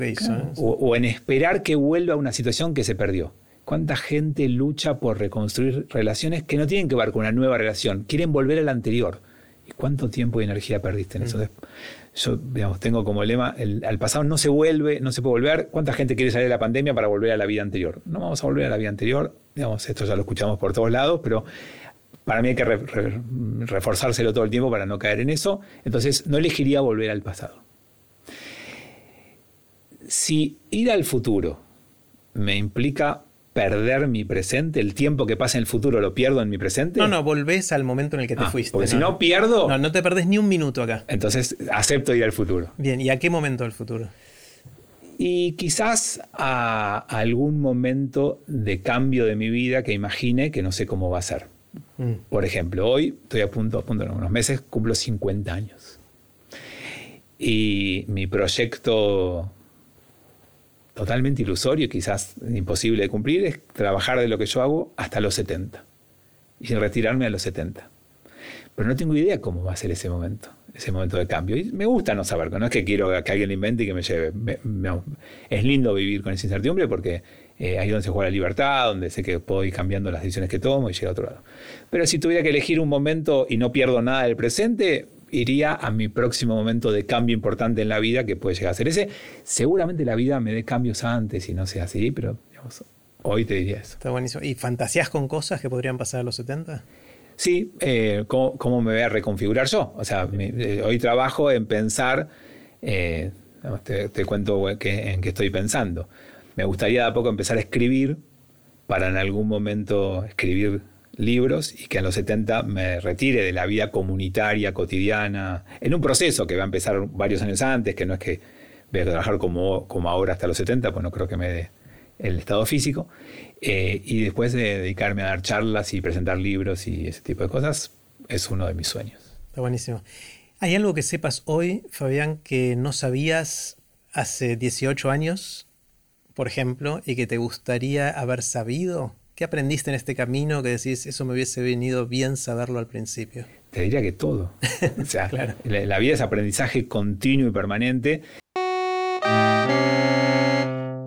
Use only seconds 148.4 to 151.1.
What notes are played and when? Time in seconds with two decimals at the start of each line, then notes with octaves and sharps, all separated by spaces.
148.56 F#4
149.22 A2 G4 D#5 G5
149.69 C3 C#4 C7